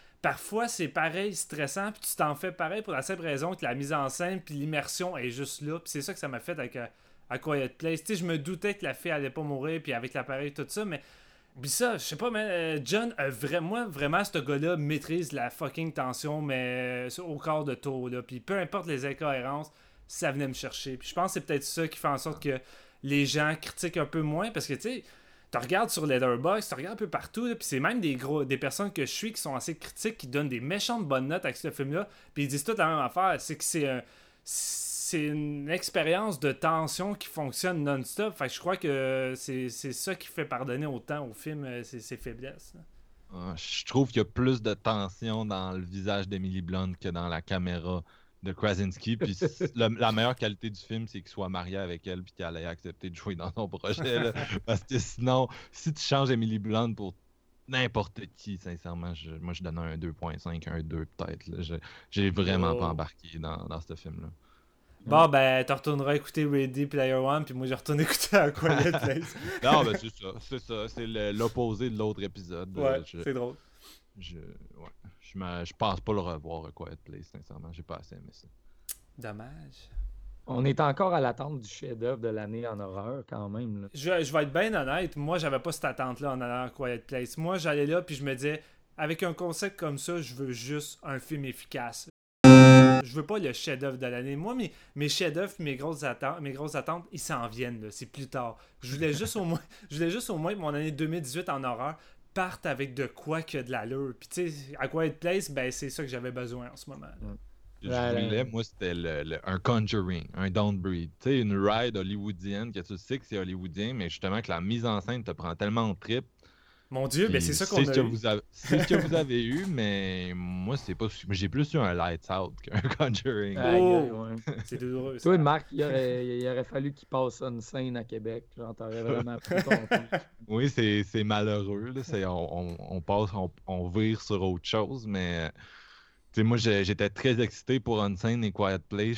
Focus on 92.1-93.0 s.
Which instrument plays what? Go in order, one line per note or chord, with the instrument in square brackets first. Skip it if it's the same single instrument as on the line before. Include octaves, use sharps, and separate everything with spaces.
[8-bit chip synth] C3 C4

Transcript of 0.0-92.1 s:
parfois c'est pareil, stressant, puis tu t'en fais pareil pour la simple raison que la mise en scène puis l'immersion est juste là. Puis c'est ça que ça m'a fait avec euh, A Quiet Place. Tu sais, je me doutais que la fille allait pas mourir, puis avec l'appareil, tout ça, mais puis ça, je sais pas, mais euh, John, vraiment, vraiment, ce gars-là maîtrise la fucking tension, mais euh, au corps de taux, là. Puis peu importe les incohérences, ça venait me chercher. Puis je pense que c'est peut-être ça qui fait en sorte que les gens critiquent un peu moins, parce que, tu sais, tu regardes sur Letterboxd, tu regardes un peu partout, puis c'est même des gros des personnes que je suis qui sont assez critiques, qui donnent des méchantes bonnes notes avec ce film-là, puis ils disent tout la même affaire, c'est que c'est un c'est une expérience de tension qui fonctionne non-stop. Fait je crois que c'est ça qui fait pardonner autant au film euh, ses, faiblesses. Ah, je trouve qu'il y a plus de tension dans le visage d'Emily Blunt que dans la caméra de Krasinski. Puis la meilleure qualité du film, c'est qu'il soit marié avec elle puis qu'elle ait accepté de jouer dans son projet. Parce que sinon, si tu changes Emily Blunt pour n'importe qui, sincèrement, moi je donne un 2.5, un 2 peut-être. J'ai vraiment pas oh. embarqué dans, dans ce film-là. Bon, ben, tu retourneras écouter Ready Player One, puis moi, je retourne écouter A Quiet Place. non, ben, c'est ça. C'est ça. C'est l'opposé de l'autre épisode. Ouais, c'est drôle. Je, ouais, je, je pense pas le revoir, A Quiet Place, sincèrement. J'ai pas assez aimé ça. Dommage. On est encore à l'attente du chef-d'œuvre de l'année en horreur, quand même. Là. Je, je, vais être bien honnête. Moi, j'avais pas cette attente-là en allant à Quiet Place. Moi, j'allais là, puis je me disais, avec un concept comme ça, je veux juste un film efficace.